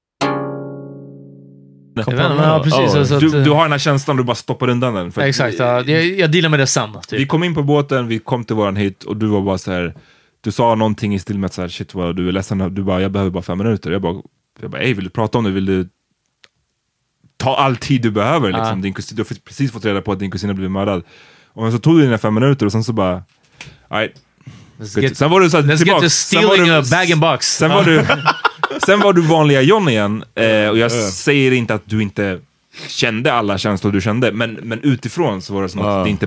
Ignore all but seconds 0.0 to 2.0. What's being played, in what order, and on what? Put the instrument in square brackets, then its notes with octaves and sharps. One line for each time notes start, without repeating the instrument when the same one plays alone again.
[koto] C#3 F3 G3 A#3 C#4 D4